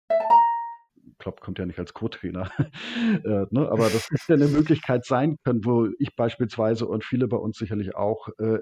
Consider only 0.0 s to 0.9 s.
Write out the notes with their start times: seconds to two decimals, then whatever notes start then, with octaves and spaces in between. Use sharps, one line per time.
0.10 E5
0.20 A5
0.30 A#5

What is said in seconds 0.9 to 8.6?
Klopp kommt ja nicht als Co-Trainer. äh, ne? Aber das hätte eine Möglichkeit sein können, wo ich beispielsweise und viele bei uns sicherlich auch äh,